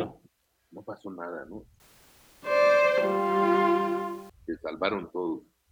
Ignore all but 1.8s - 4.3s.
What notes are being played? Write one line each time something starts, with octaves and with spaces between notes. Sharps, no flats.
C5 D5
G3 F4